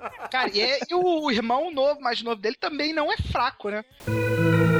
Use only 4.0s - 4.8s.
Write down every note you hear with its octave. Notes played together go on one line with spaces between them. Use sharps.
A2 B4
E3
A#4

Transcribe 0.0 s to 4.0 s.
Cara, e, é- e o irmão novo, mais novo dele, também não é fraco, né?